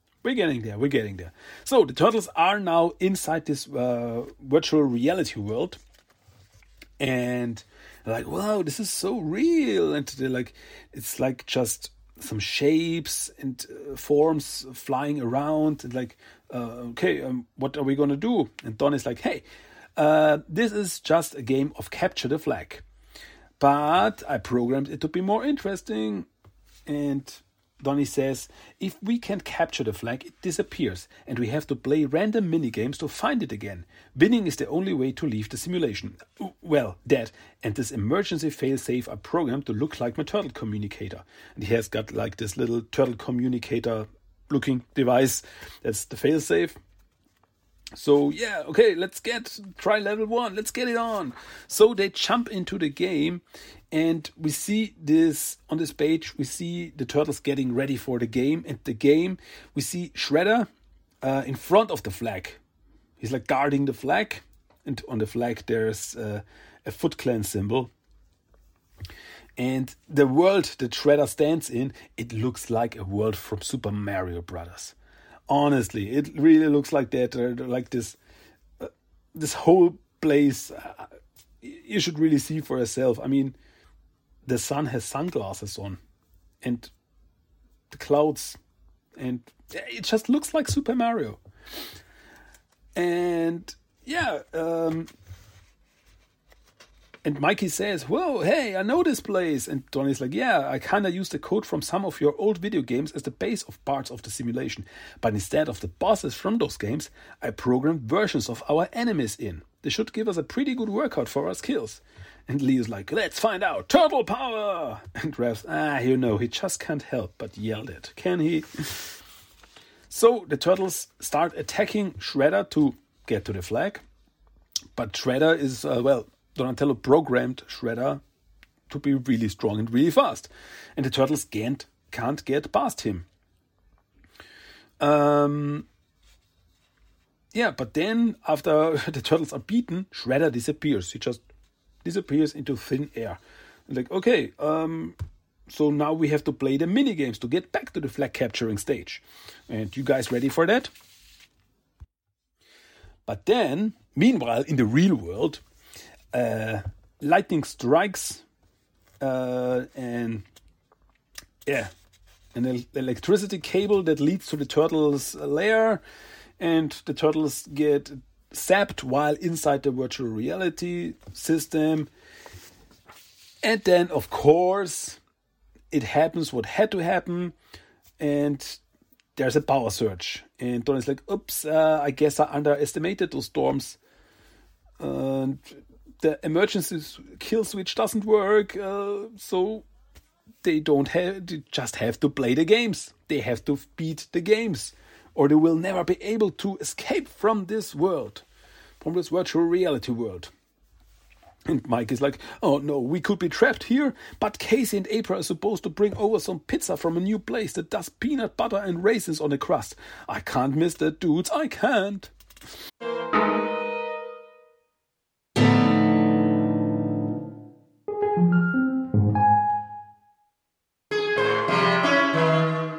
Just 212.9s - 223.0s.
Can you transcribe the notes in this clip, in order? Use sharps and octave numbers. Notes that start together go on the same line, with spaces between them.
E3 A#3 C5
G#3 A3 D#4 A#4 B4 D#5
A2 D3 F3 A3 B3 D#4
G#4
G#4
F3
F6
C4
G#2
G#5
G#4
A2 C5
C3 F3 G3
C#4 E4
D#3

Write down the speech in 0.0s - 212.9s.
we're getting there. We're getting there. So the turtles are now inside this uh, virtual reality world, and like, wow, this is so real. And they're like, it's like just some shapes and uh, forms flying around. And like, uh, okay, um, what are we gonna do? And Don is like, hey, uh, this is just a game of capture the flag. But I programmed it to be more interesting, and Donny says, if we can't capture the flag, it disappears, and we have to play random minigames to find it again. Winning is the only way to leave the simulation. Uh, well, that and this emergency failsafe are programmed to look like my turtle communicator. And he has got like this little turtle communicator looking device. That's the failsafe. So yeah, okay, let's get try level one. Let's get it on. So they jump into the game, and we see this on this page. We see the turtles getting ready for the game, and the game we see Shredder uh, in front of the flag. He's like guarding the flag, and on the flag there's uh, a Foot Clan symbol. And the world that Shredder stands in, it looks like a world from Super Mario Brothers honestly it really looks like that like this uh, this whole place uh, you should really see for yourself i mean the sun has sunglasses on and the clouds and it just looks like super mario. And yeah um, and Mikey says, Whoa, hey, I know this place. And Donny's like, Yeah, I kinda used the code from some of your old video games as the base of parts of the simulation. But instead of the bosses from those games, I programmed versions of our enemies in. They should give us a pretty good workout for our skills. And Leo's like, Let's find out. Turtle power! And Rev's, Ah, you know, he just can't help but yell it. Can he? so the turtles start attacking Shredder to get to the flag. But Shredder is, uh, well, Donatello programmed Shredder to be really strong and really fast, and the turtles can't can't get past him. Um, yeah, but then after the turtles are beaten, Shredder disappears. He just disappears into thin air. Like, okay, um, so now we have to play the mini games to get back to the flag capturing stage. And you guys ready for that? But then, meanwhile, in the real world, lightning strikes uh, and yeah an electricity cable that leads to the turtles lair and the turtles get zapped while inside the virtual reality system. And then of course it happens what had to happen and there's a power surge. And Donny's like oops uh, i guess i underestimated those storms. And the emergency kill switch doesn't work, uh, so they don't have they just have to play the games. They have to beat the games, or they will never be able to escape from this world, from this virtual reality world. And Mike is like, oh no, we could be trapped here, but Casey and April are supposed to bring over some pizza from a new place that does peanut butter and raisins on the crust. I can't miss that, dudes, I can't.